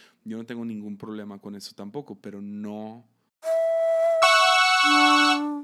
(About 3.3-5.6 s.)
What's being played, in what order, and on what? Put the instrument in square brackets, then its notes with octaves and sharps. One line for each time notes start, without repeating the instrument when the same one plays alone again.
[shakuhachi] E5
[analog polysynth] F#5 C#6 E6
[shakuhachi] D4